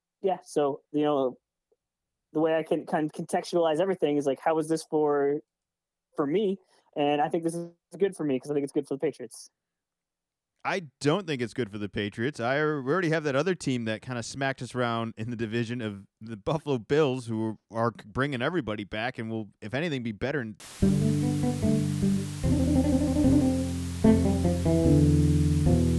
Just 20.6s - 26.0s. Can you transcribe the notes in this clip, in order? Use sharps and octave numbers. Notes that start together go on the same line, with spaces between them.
G2 D3 G3
A3
B3
B3
G2 D3 A3
G3
E2 C3 C4
D4
C4
D4
C4
D4
C4
D4
C4
D4
F2 C3 C4 D4
C4
F2 C3 A3
G3
F3
E3
E2 D3
E2 B2 F3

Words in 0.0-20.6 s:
yeah, so you know, the way I can kind of contextualize everything is like, how is this for for me? And I think this is good for me because I think it's good for the Patriots. I don't think it's good for the Patriots. I already have that other team that kind of smacked us around in the division of the Buffalo Bills, who are bringing everybody back and will, if anything, be better